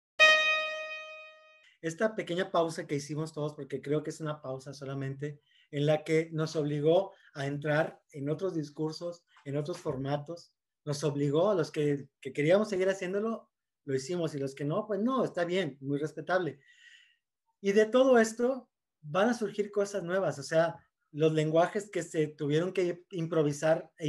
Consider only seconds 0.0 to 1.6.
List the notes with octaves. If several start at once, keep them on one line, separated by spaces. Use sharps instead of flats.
D#5